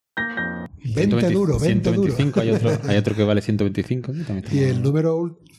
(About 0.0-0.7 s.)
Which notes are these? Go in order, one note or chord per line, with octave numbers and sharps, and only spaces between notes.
A#3 G6 A#6
F2 G6 A#6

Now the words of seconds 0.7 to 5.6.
20 duro, 20 duro. 125, hay otro, hay otro que vale 125. ¿no? También Y el número